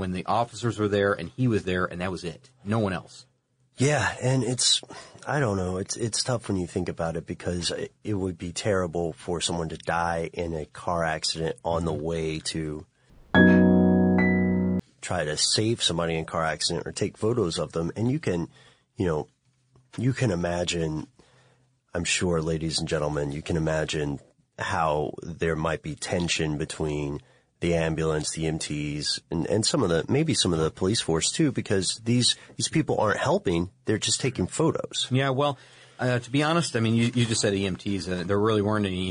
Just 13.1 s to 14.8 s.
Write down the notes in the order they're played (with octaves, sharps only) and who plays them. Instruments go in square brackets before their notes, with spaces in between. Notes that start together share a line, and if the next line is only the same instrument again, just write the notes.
[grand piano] F#2 F#3 B3 D#4 G#6
B6